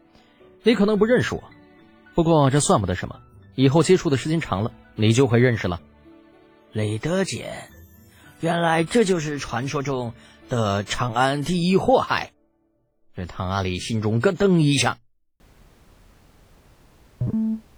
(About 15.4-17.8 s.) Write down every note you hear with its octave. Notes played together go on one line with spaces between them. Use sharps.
B2
G2
A3